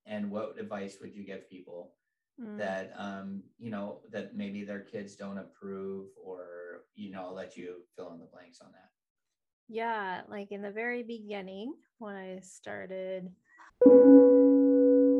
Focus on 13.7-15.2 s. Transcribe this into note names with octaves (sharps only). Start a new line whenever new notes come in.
C#4 B4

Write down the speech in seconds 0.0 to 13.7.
And what advice would you give people mm. that, um, you know, that maybe their kids don't approve or, you know, I'll let you fill in the blanks on that. Yeah. Like in the very beginning, when I started